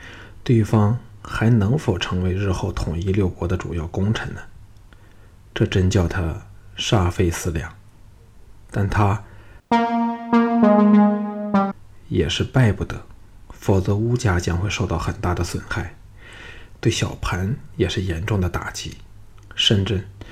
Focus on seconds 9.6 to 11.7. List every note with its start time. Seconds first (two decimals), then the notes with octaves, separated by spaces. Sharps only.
9.72 A#3
10.33 A#3
10.63 G#3
10.78 G#3
10.93 G#3
11.54 G3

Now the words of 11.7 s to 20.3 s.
也是败不得，否则乌家将会受到很大的损害，对小盘也是严重的打击，甚至